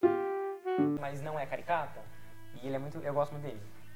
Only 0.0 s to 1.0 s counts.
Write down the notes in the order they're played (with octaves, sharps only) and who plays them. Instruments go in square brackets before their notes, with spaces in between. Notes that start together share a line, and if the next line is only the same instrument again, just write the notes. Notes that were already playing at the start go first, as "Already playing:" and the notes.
[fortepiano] F4 [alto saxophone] G4
[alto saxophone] F#4
[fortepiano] D3